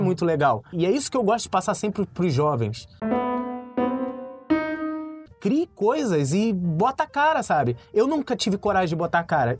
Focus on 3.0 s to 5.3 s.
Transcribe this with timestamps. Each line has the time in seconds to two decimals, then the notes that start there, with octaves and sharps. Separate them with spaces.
3.02 A3
3.11 B3
3.77 B3
3.81 C4
4.50 D#4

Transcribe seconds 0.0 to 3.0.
muito legal. E é isso que eu gosto de passar sempre pros jovens.